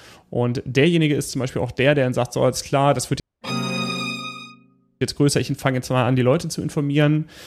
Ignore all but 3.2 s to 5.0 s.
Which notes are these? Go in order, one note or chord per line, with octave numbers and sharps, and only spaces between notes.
C3 F#3 A#3 D#6